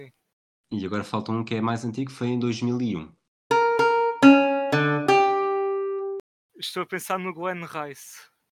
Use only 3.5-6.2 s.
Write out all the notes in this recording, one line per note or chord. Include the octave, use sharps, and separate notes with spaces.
A#4
A#4
C#4
D3
G4